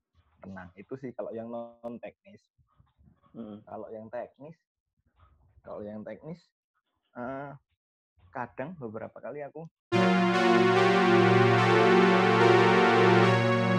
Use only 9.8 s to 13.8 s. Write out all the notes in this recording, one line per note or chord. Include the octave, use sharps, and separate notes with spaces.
A#2 F#3 F4
F#4
G4
A4
A#4
A#2 F#3 C#5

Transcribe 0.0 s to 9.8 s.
tenang. Itu sih kalau yang non teknis. Hmm. Kalau yang teknis, kalau yang teknis, uh, kadang beberapa kali aku